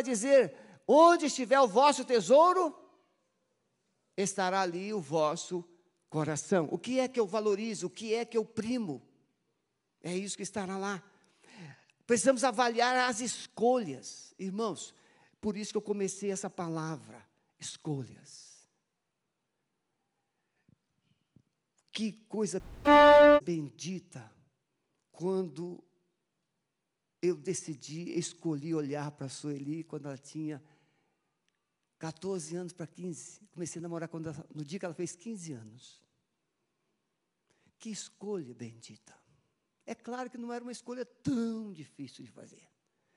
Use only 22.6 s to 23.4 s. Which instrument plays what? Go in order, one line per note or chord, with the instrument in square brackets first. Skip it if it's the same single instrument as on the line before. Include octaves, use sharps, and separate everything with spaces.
[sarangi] D4